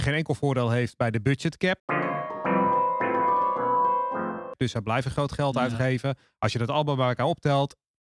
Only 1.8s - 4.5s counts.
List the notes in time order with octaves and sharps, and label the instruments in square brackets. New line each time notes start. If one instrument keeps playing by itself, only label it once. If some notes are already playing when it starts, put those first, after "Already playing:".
[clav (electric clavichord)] D3 F3 A#3 C#4 F4 [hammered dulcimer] D#5
[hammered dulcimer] C#5
A#4
[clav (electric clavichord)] F2 C3 E3 G3 C4 [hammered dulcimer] B4
[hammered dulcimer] C5
[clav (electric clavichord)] A2 F#3 A3 C4 F4 [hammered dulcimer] B4
[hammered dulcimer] C#5
D5
C5
C#5
[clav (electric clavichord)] B2 F#3 A#3 C#4 [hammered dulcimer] B4
[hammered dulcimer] C5
[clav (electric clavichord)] G#2 F3 A3 C4 [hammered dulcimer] C5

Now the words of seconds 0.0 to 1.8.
geen enkel voordeel heeft bij de budget cap.